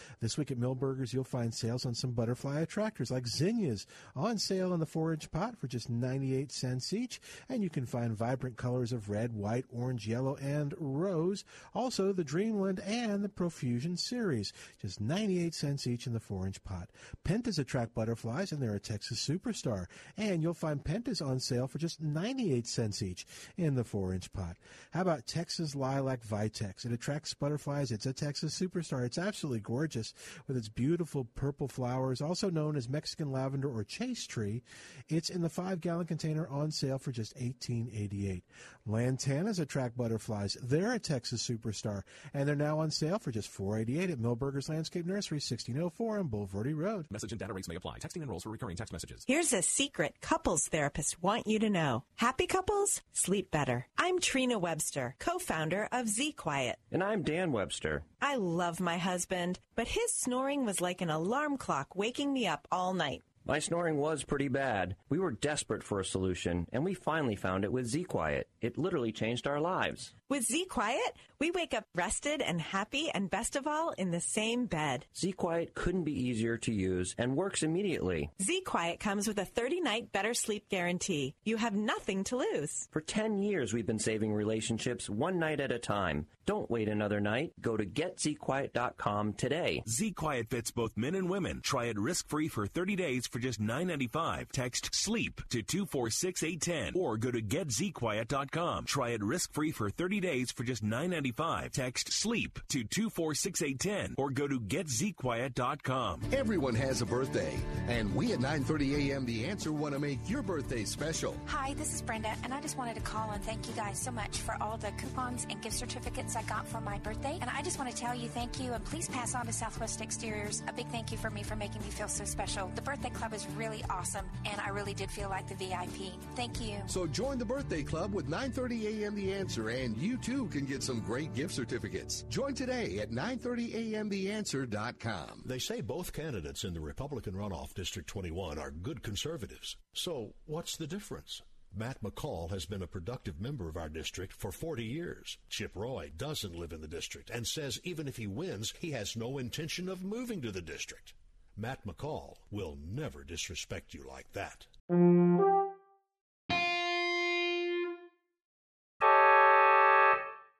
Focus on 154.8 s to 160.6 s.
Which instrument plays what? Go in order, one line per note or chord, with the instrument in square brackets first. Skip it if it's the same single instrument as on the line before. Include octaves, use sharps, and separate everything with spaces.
[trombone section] F3
G4
[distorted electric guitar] F4
[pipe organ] G4 A4 C#5 D#5 G#5 A5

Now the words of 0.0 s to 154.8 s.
This week at Milberger's, you'll find sales on some butterfly attractors like zinnias on sale in the four inch pot for just 98 cents each. And you can find vibrant colors of red, white, orange, yellow, and rose. Also, the Dreamland and the Profusion series, just 98 cents each in the four inch pot. Pentas attract butterflies and they're a Texas superstar. And you'll find pentas on sale for just 98 cents each in the four inch pot. How about Texas Lilac Vitex? It attracts butterflies. It's a Texas superstar. It's absolutely gorgeous with its beautiful purple flowers, also known as Mexican lavender or chaste tree. It's in the five gallon container on sale for just 18.88. Lantanas attract butterflies. They're a Texas superstar, and they're now on sale for just 4.88 at Milberger's Landscape Nursery, 1604 on Bulverde Road. Message and data rates may apply. Texting and enrolls for recurring text messages. Here's a secret couples therapists want you to know. Happy couples sleep better. I'm Trina Webster, co-founder of Z Quiet. And I'm Dan Webster. I love my husband, but his snoring was like an alarm clock waking me up all night. My snoring was pretty bad. We were desperate for a solution, and we finally found it with Z Quiet. It literally changed our lives. With Z Quiet, we wake up rested and happy, and best of all, in the same bed. Z Quiet couldn't be easier to use and works immediately. Z Quiet comes with a 30 night better sleep guarantee. You have nothing to lose. For 10 years, we've been saving relationships one night at a time. Don't wait another night. Go to getzquiet.com today. Z Quiet fits both men and women. Try it risk free for 30 days for just $9.95. Text SLEEP to 246810 or go to getzquiet.com. Try it risk free for 30 days for just $9.95. Text SLEEP to 246810 or go to getzquiet.com. Everyone has a birthday, and we at 9:30 a.m. The Answer want to make your birthday special. Hi, this is Brenda, and I just wanted to call and thank you guys so much for all the coupons and gift certificates I got for my birthday. And I just want to tell you thank you, and please pass on to Southwest Exteriors a big thank you for me for making me feel so special. The birthday club is really awesome, and I really did feel like the VIP. Thank you. So join the birthday club with 9:30 a.m. The Answer, and you too can get some great gift certificates. Join today at 9:30 a.m. TheAnswer.com. They say both candidates in the Republican runoff District 21 are good conservatives. So what's the difference? Matt McCall has been a productive member of our district for 40 years. Chip Roy doesn't live in the district and says even if he wins, he has no intention of moving to the district. Matt McCall will never disrespect you like that.